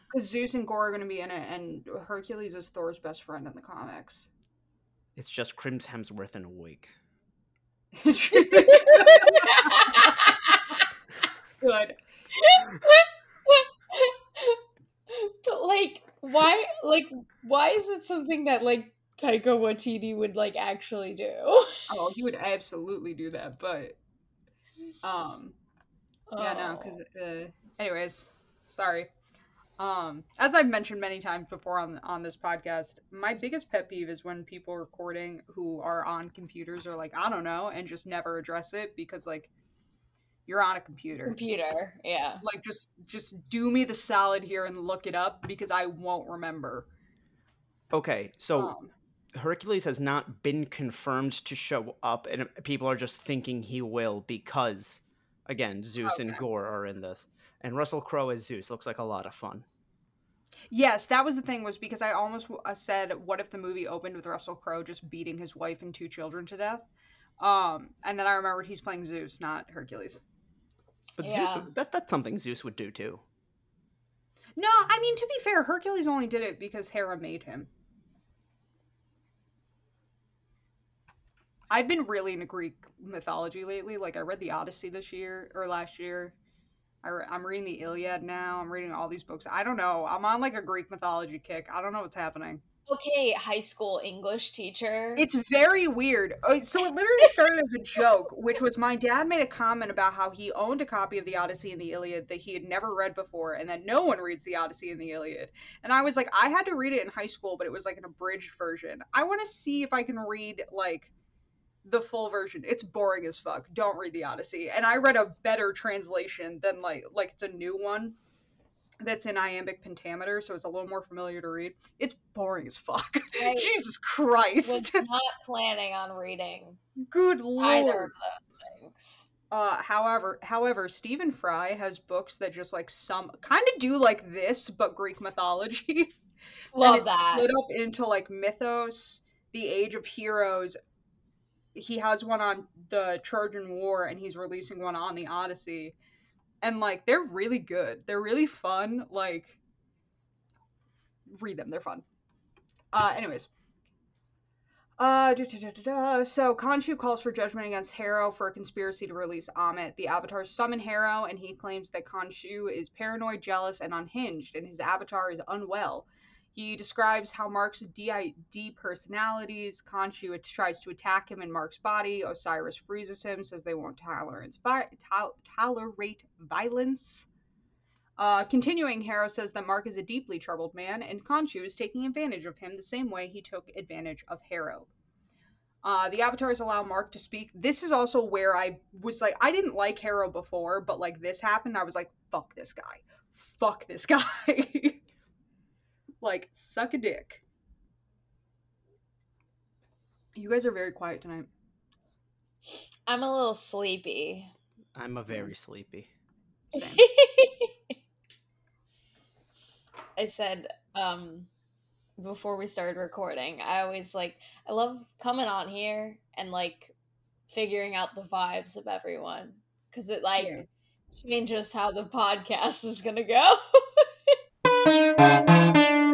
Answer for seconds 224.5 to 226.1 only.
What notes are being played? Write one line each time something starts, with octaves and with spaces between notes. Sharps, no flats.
B4
D#4
C#3
E3
D4